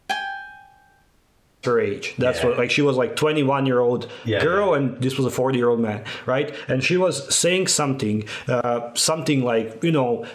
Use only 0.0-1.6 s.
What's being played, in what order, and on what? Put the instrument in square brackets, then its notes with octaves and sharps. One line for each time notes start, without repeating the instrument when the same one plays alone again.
[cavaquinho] G5 G#5